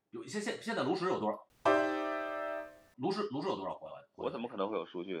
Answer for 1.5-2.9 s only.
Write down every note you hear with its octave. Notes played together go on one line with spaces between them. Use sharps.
D#4 G4 C5 D5 E5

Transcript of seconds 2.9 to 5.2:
炉石炉石有多少活跃？我怎么可能会有数据？